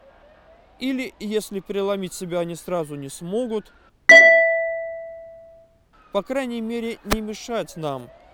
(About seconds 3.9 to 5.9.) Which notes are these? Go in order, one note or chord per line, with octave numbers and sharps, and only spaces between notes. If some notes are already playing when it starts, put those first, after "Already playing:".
E5 B6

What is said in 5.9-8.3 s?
по крайней мере, не мешать нам–